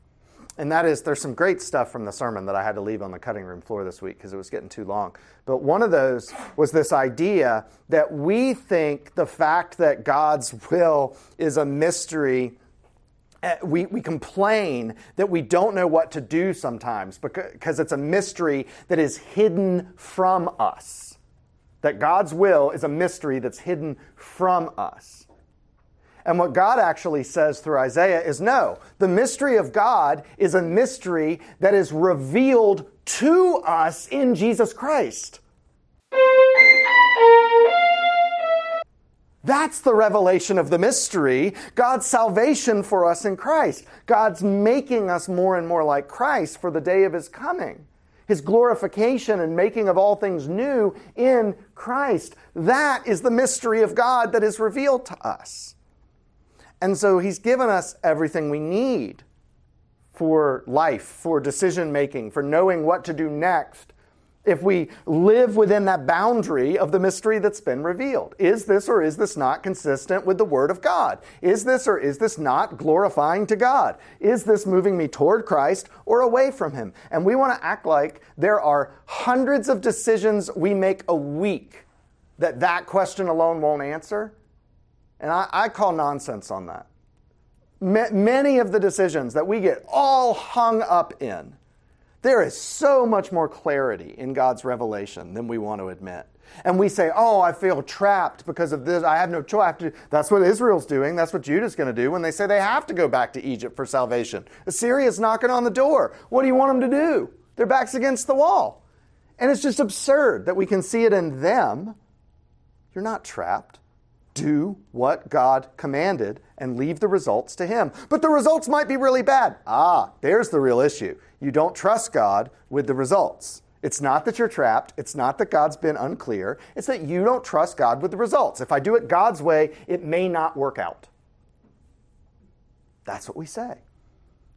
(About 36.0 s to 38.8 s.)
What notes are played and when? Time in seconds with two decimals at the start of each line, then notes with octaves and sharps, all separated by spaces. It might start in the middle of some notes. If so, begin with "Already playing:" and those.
36.14 C5
36.56 C7
36.90 B5
37.20 A#4
37.70 F5
38.39 E5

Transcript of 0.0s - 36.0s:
And that is, there's some great stuff from the sermon that I had to leave on the cutting room floor this week because it was getting too long. But one of those was this idea that we think the fact that God's will is a mystery uh, we, we complain that we don't know what to do sometimes because it's a mystery that is hidden from us. That God's will is a mystery that's hidden from us. And what God actually says through Isaiah is no, the mystery of God is a mystery that is revealed to us in Jesus Christ.